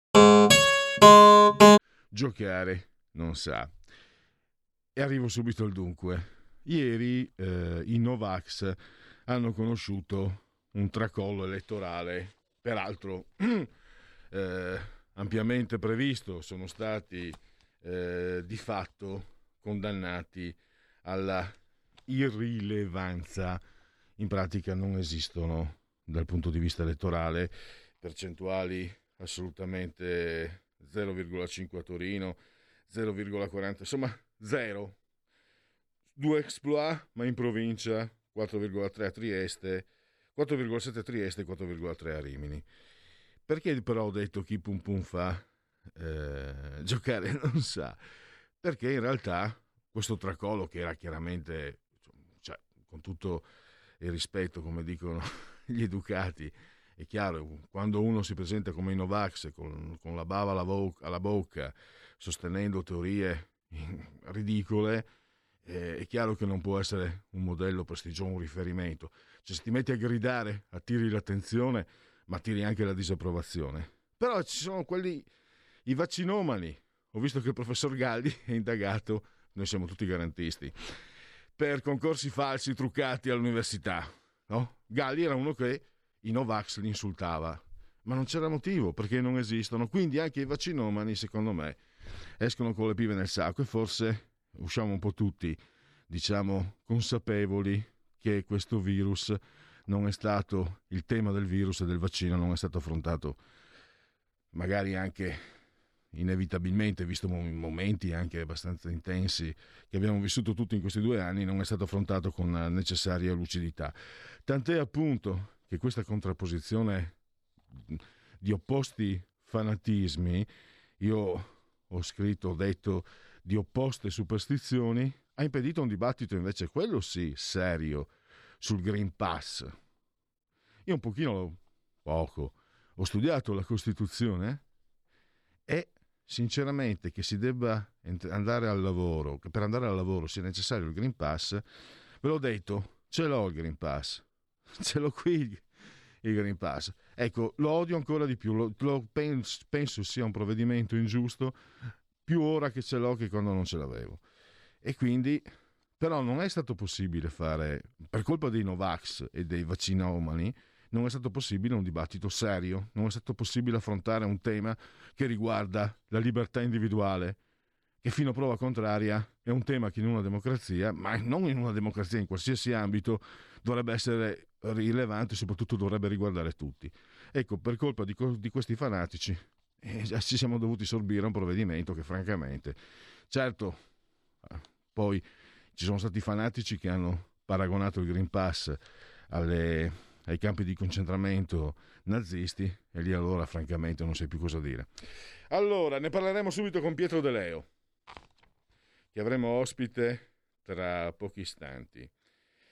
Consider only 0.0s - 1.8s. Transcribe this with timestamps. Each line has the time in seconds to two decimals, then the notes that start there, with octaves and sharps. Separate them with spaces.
0.15 G#2
0.51 C#5
1.02 G#3
1.60 G#3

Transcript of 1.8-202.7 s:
giocare non sa. E arrivo subito al dunque. Ieri eh, i Novax hanno conosciuto un tracollo elettorale, peraltro eh, ampiamente previsto, sono stati eh, di fatto condannati alla irrilevanza. In pratica non esistono dal punto di vista elettorale percentuali assolutamente 0,5 a Torino, 0,40, insomma zero. Due exploit, ma in provincia 4,3 a Trieste, 4,7 a Trieste e 4,3 a Rimini. Perché però ho detto chi pum pum fa eh, giocare non sa? Perché in realtà questo tracollo che era chiaramente, cioè, con tutto il rispetto, come dicono gli educati, è chiaro, quando uno si presenta come Novax con, con la bava alla, vo- alla, bocca, sostenendo teorie ridicole, eh, è chiaro che non può essere un modello prestigioso, un riferimento. Cioè, se ti metti a gridare, attiri l'attenzione, ma tiri anche la disapprovazione. Però ci sono quelli, i vaccinomani. Ho visto che il professor Galli è indagato, noi siamo tutti garantisti, per concorsi falsi truccati all'università. No? Galli era uno che i Novax li insultava, ma non c'era motivo perché non esistono. Quindi anche i vaccinomani, secondo me, escono con le pive nel sacco e forse usciamo un po' tutti, diciamo, consapevoli che questo virus non è stato il tema del virus e del vaccino non è stato affrontato magari anche inevitabilmente, visto momenti anche abbastanza intensi che abbiamo vissuto tutti in questi due anni, non è stato affrontato con la necessaria lucidità. Tant'è appunto che questa contrapposizione di opposti fanatismi, io ho scritto, ho detto, di opposte superstizioni, ha impedito un dibattito invece, quello sì, serio, sul Green Pass. Io un pochino, poco, ho studiato la Costituzione e sinceramente che si debba andare al lavoro, che per andare al lavoro sia necessario il Green Pass, ve l'ho detto, ce l'ho il Green Pass, ce l'ho qui il Green Pass. Ecco, lo odio ancora di più, lo, lo penso, penso sia un provvedimento ingiusto, più ora che ce l'ho che quando non ce l'avevo. E quindi però non è stato possibile fare, per colpa dei Novax e dei vaccinomani, non è stato possibile un dibattito serio, non è stato possibile affrontare un tema che riguarda la libertà individuale, che fino a prova contraria è un tema che in una democrazia, ma non in una democrazia, in qualsiasi ambito, dovrebbe essere rilevante e soprattutto dovrebbe riguardare tutti. Ecco, per colpa di, di questi fanatici eh, ci siamo dovuti sorbire un provvedimento che francamente, certo, eh, poi ci sono stati fanatici che hanno paragonato il Green Pass alle, ai campi di concentramento nazisti e lì allora francamente non sai più cosa dire. Allora, ne parleremo subito con Pietro De Leo, che avremo ospite tra pochi istanti.